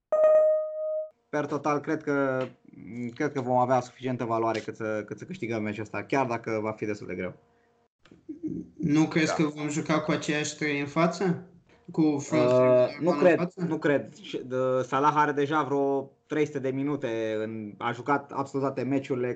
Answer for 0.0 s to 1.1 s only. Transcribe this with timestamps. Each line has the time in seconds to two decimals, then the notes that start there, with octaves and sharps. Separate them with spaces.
0.12 D#5
0.24 D#5
0.35 D#5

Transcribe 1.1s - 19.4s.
per total cred că, cred că vom avea suficientă valoare cât să, cât să câștigăm meciul ăsta, chiar dacă va fi destul de greu. Nu crezi Da. că vom juca cu aceiași trei în față? Cu front Uh, three nu în cred, față? nu cred. Și, de- Salah are deja vreo 300 de minute, în, a jucat absolut toate meciurile.